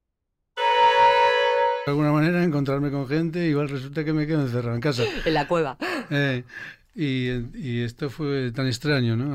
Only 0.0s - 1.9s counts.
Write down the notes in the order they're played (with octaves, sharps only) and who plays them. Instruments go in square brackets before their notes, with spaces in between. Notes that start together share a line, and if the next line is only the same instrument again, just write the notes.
[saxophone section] A4 B4 [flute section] C#5 A#5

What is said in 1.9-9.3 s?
alguna manera a encontrarme con gente, igual resulta que me quedo encerrado en casa. En la cueva. Eh, y, y, esto fue tan extraño, ¿no?